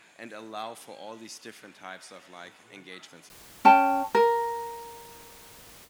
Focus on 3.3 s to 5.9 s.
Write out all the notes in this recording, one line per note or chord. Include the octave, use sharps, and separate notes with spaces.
C#4 G5 A5
A#4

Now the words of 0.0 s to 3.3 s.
and allow for all these different types of like engagements.